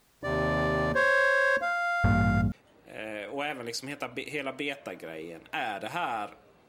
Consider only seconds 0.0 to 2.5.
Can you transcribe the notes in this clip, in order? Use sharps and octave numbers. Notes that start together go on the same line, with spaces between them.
D#2 C3 D5
C5 C#5
F5
A1 G2 A#2